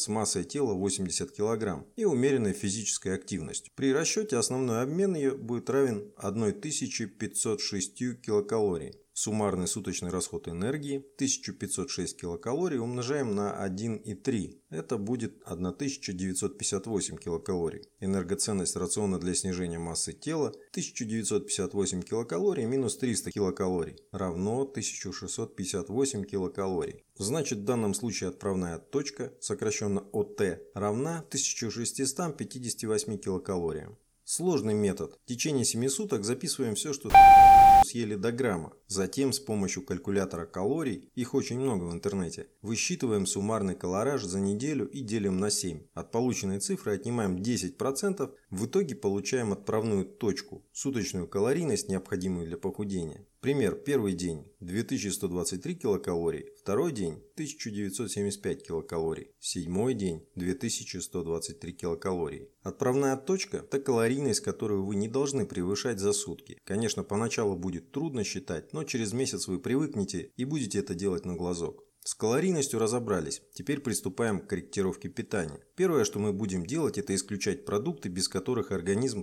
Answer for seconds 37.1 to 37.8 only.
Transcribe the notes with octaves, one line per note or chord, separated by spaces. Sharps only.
G5